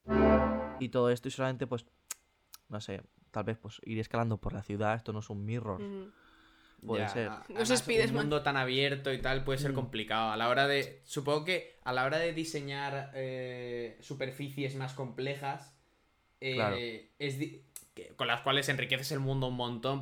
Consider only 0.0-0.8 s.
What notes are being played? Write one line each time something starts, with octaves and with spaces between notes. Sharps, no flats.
D2 C3 A3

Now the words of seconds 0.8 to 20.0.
y todo esto y solamente pues, no sé, tal vez pues ir escalando por la ciudad, esto no es un mirror. Puede Ya, ser. a- No se. Un mundo tan abierto y tal puede Mm. ser complicado. A la hora de. Supongo que a la hora de diseñar eh, superficies más complejas. eh, Claro. es que- con las cuales enriqueces el mundo un montón.